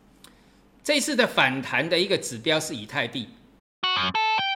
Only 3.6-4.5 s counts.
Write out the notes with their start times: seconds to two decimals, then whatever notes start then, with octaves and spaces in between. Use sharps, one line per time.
3.84 F#4
3.96 F#2
4.15 A4
4.39 G5